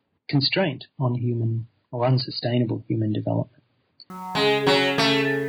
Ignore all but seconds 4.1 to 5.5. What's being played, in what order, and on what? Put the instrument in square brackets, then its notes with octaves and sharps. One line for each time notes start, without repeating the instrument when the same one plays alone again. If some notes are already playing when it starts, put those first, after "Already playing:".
Already playing: [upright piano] F#3
[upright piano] C#3 [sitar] G#3
[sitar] F#3 [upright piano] C#4
[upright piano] C#3 [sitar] A3